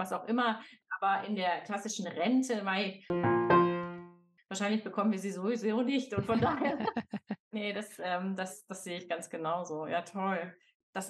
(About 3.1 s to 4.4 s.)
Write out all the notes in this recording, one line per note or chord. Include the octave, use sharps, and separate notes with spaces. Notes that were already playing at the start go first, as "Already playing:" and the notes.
Already playing: F3
A#2
F3 C5